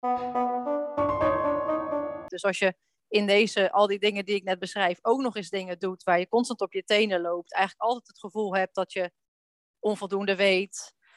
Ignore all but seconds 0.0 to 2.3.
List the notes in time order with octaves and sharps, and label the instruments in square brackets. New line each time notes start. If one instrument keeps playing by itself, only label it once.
[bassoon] B3
B3
D4
[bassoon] D4 [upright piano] C#6
[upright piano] C6
[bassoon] D#4 [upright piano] C#5 C#6
[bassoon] D4
D#4
D4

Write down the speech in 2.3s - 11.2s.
Dus als je in deze, al die dingen die ik net beschrijf, ook nog eens dingen doet waar je constant op je tenen loopt, eigenlijk altijd het gevoel hebt dat je onvoldoende weet,